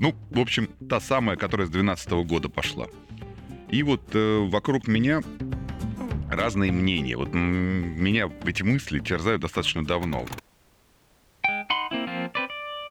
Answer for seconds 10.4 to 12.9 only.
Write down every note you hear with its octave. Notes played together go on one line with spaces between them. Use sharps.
G#3 G5
D#4 F#5 B5 C6
A#3 C4 E4
F3 A#3 C4 F4
C4 B4 D5
D5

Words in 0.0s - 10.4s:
Ну, в общем, та самая, которая с 2012 года пошла. И вот э, вокруг меня разные мнения. Вот меня эти мысли терзают достаточно давно.